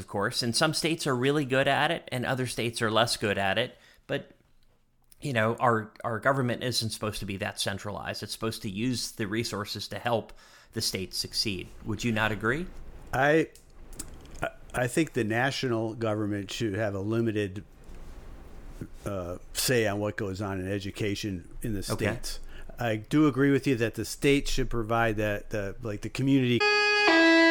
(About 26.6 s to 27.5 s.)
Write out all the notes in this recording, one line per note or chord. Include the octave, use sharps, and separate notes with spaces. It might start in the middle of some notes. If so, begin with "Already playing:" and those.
Already playing: G#4
E4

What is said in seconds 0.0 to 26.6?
of course. And some states are really good at it, and other states are less good at it. But you know, our our government isn't supposed to be that centralized. It's supposed to use the resources to help the states succeed. Would you not agree? I I- think the national government should have a limited uh, say on what goes on in education in the Okay. states. I do agree with you that the states should provide that, the like the community